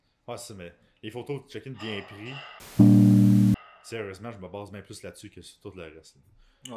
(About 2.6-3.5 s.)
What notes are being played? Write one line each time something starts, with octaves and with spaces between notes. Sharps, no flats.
A#2 G3 A#3 D4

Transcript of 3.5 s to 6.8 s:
sérieusement, je me base bien plus là-dessus que sur tout le reste. Ouais.